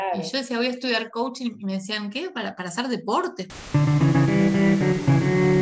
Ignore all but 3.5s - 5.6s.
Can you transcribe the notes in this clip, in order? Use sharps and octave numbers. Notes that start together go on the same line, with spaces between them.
D3
D3
C#3 E3
C#3 E3
E3 G3
E3 G3
D3 F#3
C#3 E3
D3 F#3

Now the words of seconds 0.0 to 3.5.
Y yo decía, voy a estudiar coaching. Y me decían, ¿qué? Para, hacer deportes.